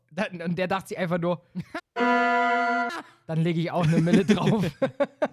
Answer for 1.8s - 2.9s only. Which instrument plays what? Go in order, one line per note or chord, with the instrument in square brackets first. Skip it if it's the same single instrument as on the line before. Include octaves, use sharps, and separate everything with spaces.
[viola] B3 [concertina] F5 B5 F#6